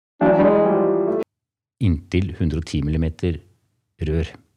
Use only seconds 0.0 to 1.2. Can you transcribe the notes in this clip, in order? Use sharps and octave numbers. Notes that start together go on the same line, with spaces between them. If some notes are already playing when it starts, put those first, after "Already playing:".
E3 F#3 D4
G3
G#3
F3 G3
A3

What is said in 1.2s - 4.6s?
inntil 110 mm rør.